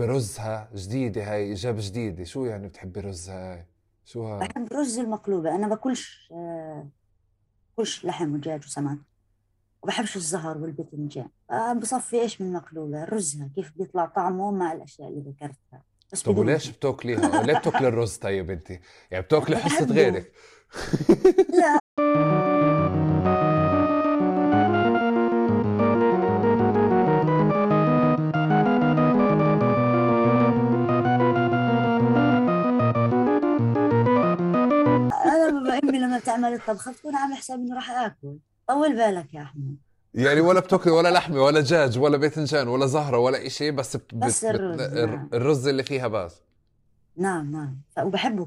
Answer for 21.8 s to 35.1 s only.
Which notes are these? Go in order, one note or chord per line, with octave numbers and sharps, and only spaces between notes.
D4 D5
D#3
F#3
D4
D#3
F#2
D#3
F#2
F#3 D#5
D#3
F#2
D4
D4
D4
F#3
D4
G#2 F#5
F4
F5
A#3
F5
A#3
F4
A#3
G#2
G#2
A#3 D5
F4
A#4
F#3
A#4
G#2
A#3 A#4
G#2 F#4
A#3 G#4
F#3 F#4
D#3 A#4
D#3
B4
G#3
D5
G#3
D#3 D#5
B3
D#3
D#3
D#3 F5
G#3 F#5
B3 F5
D#3 F5
B3 D#5
G#3 D5
D#3
D5
G#3
B2 D5
B2
F4
A#3
B2
A#3
B2
F4
B2 D#5
B2 F#5
F4 B4
B2 F5
B2 F5
A#3
A#3
B2
D4 F5
B3
F3 D#5
B3
A#2 D#5
A#2 D5
B3 F#4
D4 G#4
D4 F4
A#2
D4 G#4
A#2 A#4
B3 B4
D5
F3 D#5
F3
B3 D#5
D4 D5
B2 B4